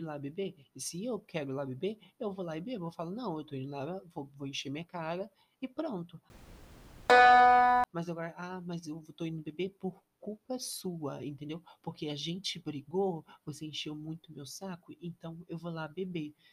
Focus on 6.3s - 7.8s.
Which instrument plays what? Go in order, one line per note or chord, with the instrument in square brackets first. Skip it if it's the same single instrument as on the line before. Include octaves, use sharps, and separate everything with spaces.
[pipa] B3